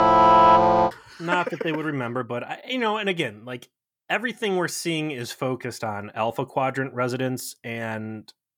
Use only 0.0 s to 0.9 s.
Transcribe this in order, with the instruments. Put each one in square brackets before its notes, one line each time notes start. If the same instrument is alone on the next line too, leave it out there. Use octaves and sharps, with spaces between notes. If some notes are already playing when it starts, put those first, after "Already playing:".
Already playing: [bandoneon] A2 F3 E4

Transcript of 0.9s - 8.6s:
not that they would remember, but I, you know, and again, like everything we're seeing is focused on Alpha Quadrant residents, and